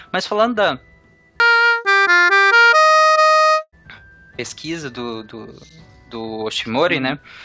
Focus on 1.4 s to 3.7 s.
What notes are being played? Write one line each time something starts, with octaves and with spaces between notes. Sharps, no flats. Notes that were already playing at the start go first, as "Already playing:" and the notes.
Already playing: A#4
G4
F4
G4
A#4
D#5
D#5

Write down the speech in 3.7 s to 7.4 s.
pesquisa do, do, do Oshimori, né?